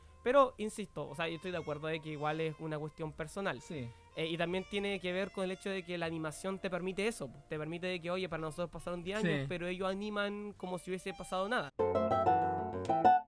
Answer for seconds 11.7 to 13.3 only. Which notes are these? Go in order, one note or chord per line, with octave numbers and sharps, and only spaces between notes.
F#2 A4 C5
A3 C5 E5
F#2 E5 G5
E3 F#5 A5
F#2
A3
F#2
E3 E5 G5
F#5 A5